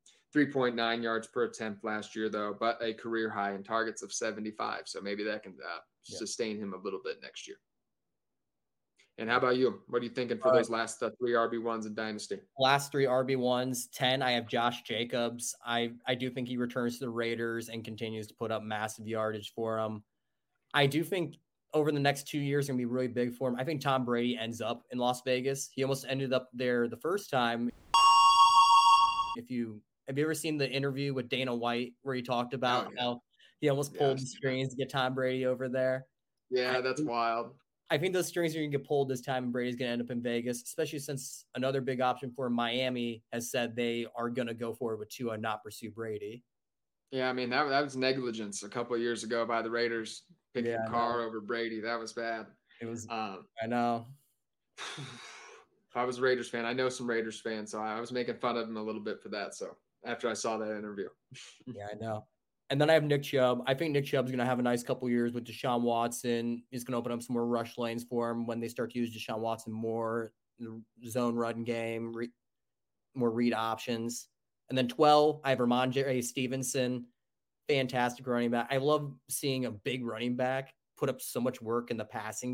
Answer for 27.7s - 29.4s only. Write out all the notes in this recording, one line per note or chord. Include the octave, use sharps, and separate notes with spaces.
A#5 C#6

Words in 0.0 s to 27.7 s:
3.9 yards per attempt last year, though, but a career high in targets of 75. So maybe that can uh, yeah. sustain him a little bit next year. And how about you? What are you thinking for All those last uh, three RB ones in Dynasty? Last three RB ones, ten. I have Josh Jacobs. I I do think he returns to the Raiders and continues to put up massive yardage for them. I do think over the next two years going to be really big for him. I think Tom Brady ends up in Las Vegas. He almost ended up there the first time.